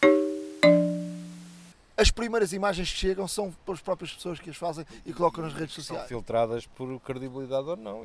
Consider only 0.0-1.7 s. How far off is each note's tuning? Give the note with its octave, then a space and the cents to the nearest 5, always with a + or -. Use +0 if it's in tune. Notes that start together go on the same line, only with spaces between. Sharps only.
D#4 +0 G4 +0 C#5 +0
F3 +0 D4 +0 D5 +5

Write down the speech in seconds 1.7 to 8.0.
as primeiras imagens que chegam são pelas próprias pessoas que as fazem e colocam nas redes sociais. São filtradas por credibilidade ou não.